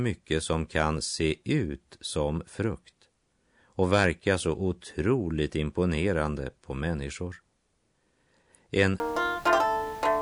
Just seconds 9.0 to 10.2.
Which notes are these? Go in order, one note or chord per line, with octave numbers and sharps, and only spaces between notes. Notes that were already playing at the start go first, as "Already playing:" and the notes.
Already playing: D#3 A#3
F4
D3 A3 F4
G4
A4
D3 A3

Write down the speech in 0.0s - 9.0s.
mycket som kan se ut som frukt och verka så otroligt imponerande på människor. En